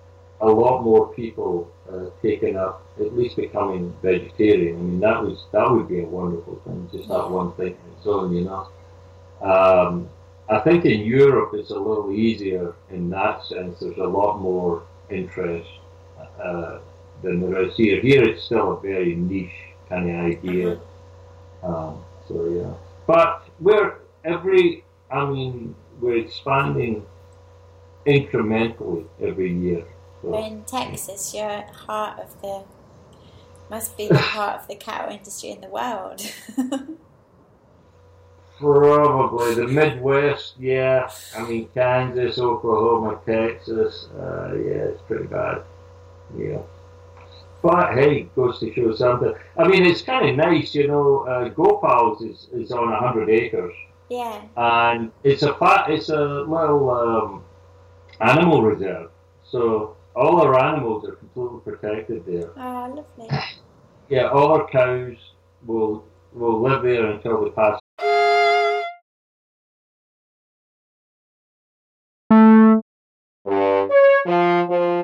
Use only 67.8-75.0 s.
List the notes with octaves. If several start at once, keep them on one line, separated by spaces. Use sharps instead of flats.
G#4 F5
A3
G2
C#5
F3
F3